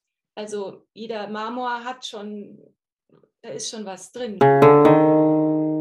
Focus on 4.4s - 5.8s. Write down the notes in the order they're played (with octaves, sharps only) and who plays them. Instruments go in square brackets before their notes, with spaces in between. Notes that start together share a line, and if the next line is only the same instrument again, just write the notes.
[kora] C#3
D3
D#3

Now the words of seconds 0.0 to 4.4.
Also jeder Marmor hat schon, da ist schon was drin.